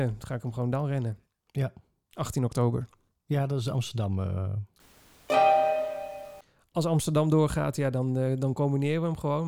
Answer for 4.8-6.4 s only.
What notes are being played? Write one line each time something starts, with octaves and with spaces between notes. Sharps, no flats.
D5 D#5 G5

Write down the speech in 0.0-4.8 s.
Dan ga ik hem gewoon dan rennen. Ja. 18 oktober. Ja, dat is Amsterdam. eh,